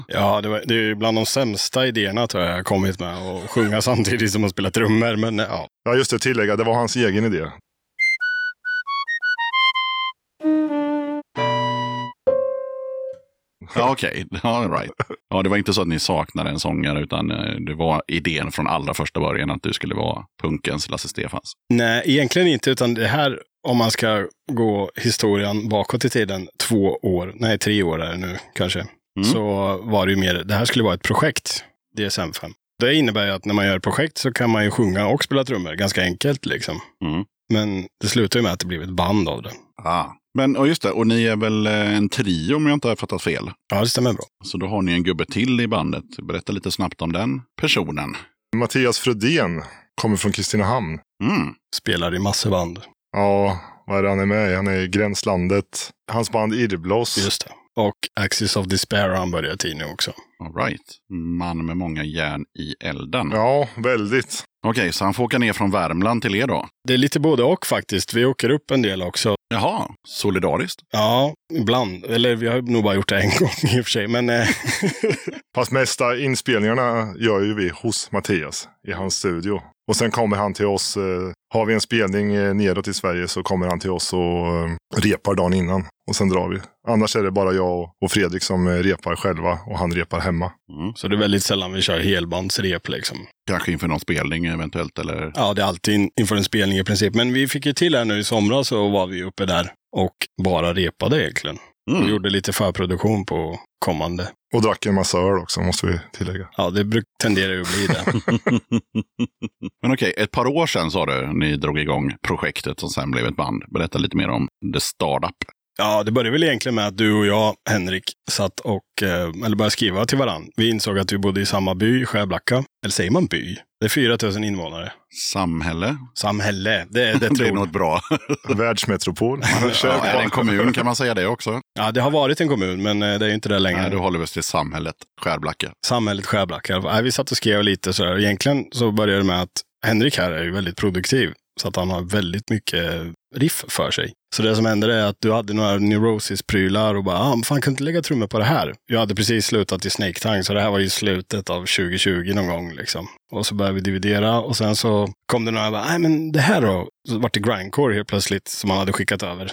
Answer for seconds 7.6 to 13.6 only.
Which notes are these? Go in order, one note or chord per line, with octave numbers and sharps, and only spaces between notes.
C7
F#6
F#6
C#6
A#6
F#6
A#5
C6
C6
D#4
D4
B2 A4 D5 B5
C5 C#5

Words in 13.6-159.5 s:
Ja, okej. Ja, right. ja, det var inte så att ni saknade en sångare, utan eh, det var idén från allra första början att du skulle vara punkens Lasse Stefans. Nej, egentligen inte. Utan det här, om man ska gå historien bakåt i tiden, två år, nej tre år är det nu kanske, Mm. så var det ju mer, det här skulle vara ett projekt, DSM-5. Det innebär ju att när man gör ett projekt så kan man ju sjunga och spela trummor, ganska enkelt liksom. Mm. Men det slutar ju med att det blev ett band av det. Ah. Men och just det, och ni är väl eh, en trio om jag inte har fattat fel. Ja, det stämmer bra. Så då har ni en gubbe till i bandet. Berätta lite snabbt om den personen. Mattias Frodén kommer från Kristinehamn. Mm. Spelar i massor band. Ja, vad är det han är med i? Han är i Gränslandet. Hans band Irrbloss. Just det. Och Axis of Despair har han börjat i nu också. All right. Man med många järn i elden. Ja, väldigt. Okej, så han får åka ner från Värmland till er då? Det är lite både och faktiskt. Vi åker upp en del också. Jaha, solidariskt. Ja, ibland. Eller vi har nog bara gjort det en gång i och för sig. Men eh, Fast mesta inspelningarna gör ju vi hos Mattias i hans studio. Och sen kommer han till oss. Eh, har vi en spelning eh, neråt i Sverige så kommer han till oss och eh, repar dagen innan. Och sen drar vi. Annars är det bara jag och- och Fredrik som eh, repar själva och han repar hemma. Mm. så det är väldigt sällan vi kör helbandsrep liksom. Kanske inför någon spelning eventuellt, eller? Ja, det är alltid in, inför en spelning i princip. Men vi fick ju till här nu i somras så var vi uppe där och bara repade egentligen. Och Mm. gjorde lite förproduktion på kommande. Och drack en massa öl också måste vi tillägga. Ja, det tenderar ju att bli det. Men okej, ett par år sedan sa du, ni drog igång projektet som sen blev ett band. Berätta lite mer om The Startup. Ja, det började väl egentligen med att du och jag, Henrik, satt och, eh, eller började skriva till varandra. Vi insåg att vi bodde i samma by, Skärblacka. Eller säger man by? Det är 4 000 invånare. Samhälle. Samhälle, det är det Det är tror något bra. Världsmetropol. Ja, är det en kommun kan man säga det också? Ja, det har varit en kommun, men eh, det är ju inte det längre. Nej, du håller väl till samhället Skärblacka. Samhället Skärblacka. Nej, Vi satt och skrev lite sådär. Egentligen så började det med att Henrik här är ju väldigt produktiv. Så att han har väldigt mycket riff för sig. Så det som hände är att du hade några Neurosis-prylar och bara, ah, men fan kan du inte lägga trummor på det här? Jag hade precis slutat i Snake Tang, så det här var ju slutet av 2020 någon gång liksom. Och så började vi dividera och sen så kom det några, nej men det här då? Så vart det grindcore helt plötsligt som han hade skickat över.